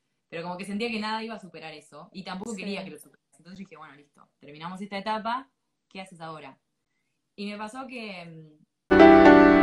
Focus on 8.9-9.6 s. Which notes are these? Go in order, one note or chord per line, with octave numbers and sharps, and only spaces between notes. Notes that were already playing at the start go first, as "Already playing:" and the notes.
Already playing: G2 E3 G3 D4 F#4
E4 G4
D4 F#4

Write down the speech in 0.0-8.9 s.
pero como que sentía que nada iba a superar eso y tampoco quería que lo superase. Entonces dije, bueno, listo, terminamos esta etapa, ¿qué haces ahora? Y me pasó que mm,